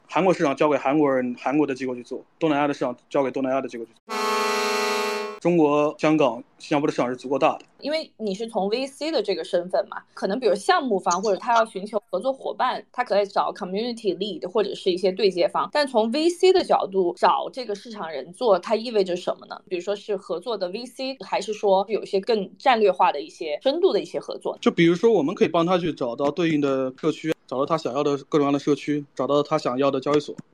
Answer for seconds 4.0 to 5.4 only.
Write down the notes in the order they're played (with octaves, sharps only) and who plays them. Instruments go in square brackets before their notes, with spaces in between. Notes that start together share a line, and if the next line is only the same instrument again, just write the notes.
[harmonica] G#3 A3 B3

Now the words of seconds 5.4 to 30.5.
中国、香港、新加坡的市场是足够大的。因为你是从 VC 的这个身份嘛，可能比如项目方或者他要寻求合作伙伴，他可以找 community lead 或者是一些对接方。但从 VC 的角度找这个市场人做，它意味着什么呢？比如说是合作的 VC，还是说有一些更战略化的一些深度的一些合作？就比如说，我们可以帮他去找到对应的社区，找到他想要的各种各样的社区，找到他想要的交易所。